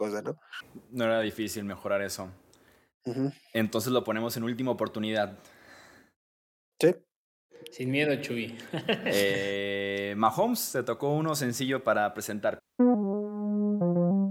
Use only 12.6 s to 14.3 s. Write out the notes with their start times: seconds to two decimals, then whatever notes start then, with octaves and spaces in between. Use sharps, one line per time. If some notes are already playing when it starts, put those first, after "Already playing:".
12.79 B3
12.94 G#3
13.03 G3
13.13 G#3
13.81 F3
13.95 F3
14.11 G3